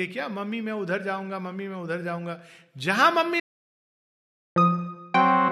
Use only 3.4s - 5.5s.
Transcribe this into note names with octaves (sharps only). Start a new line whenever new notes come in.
F3 D#6
F#3 C4 G5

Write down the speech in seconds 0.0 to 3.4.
है, क्या मम्मी मैं उधर जाऊँगा, मम्मी मैं उधर जाऊँगा? जहाँ मम्मी